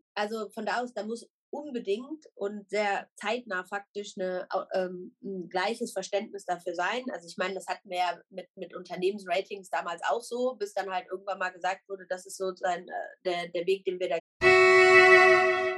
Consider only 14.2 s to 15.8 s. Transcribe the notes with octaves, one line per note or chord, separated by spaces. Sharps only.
F#4 E5